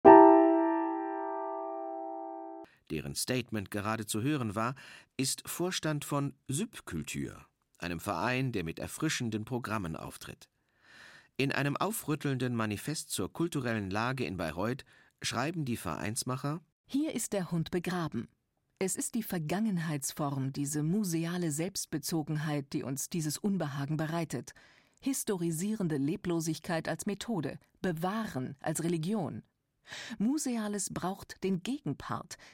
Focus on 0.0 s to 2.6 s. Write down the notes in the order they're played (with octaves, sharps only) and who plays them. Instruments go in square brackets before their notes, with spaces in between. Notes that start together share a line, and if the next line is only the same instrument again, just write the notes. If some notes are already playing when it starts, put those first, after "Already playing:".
[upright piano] E4 G4 A5 A#5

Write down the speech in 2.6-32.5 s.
deren Statement gerade zu hören war, ist Vorstand von Subkultur, einem Verein, der mit erfrischenden Programmen auftritt. In einem aufrüttelnden Manifest zur kulturellen Lage in Bayreuth schreiben die Vereinsmacher Hier ist der Hund begraben. Es ist die Vergangenheitsform, diese museale Selbstbezogenheit, die uns dieses Unbehagen bereitet. Historisierende Leblosigkeit als Methode, Bewahren als Religion, Museales braucht den Gegenpart.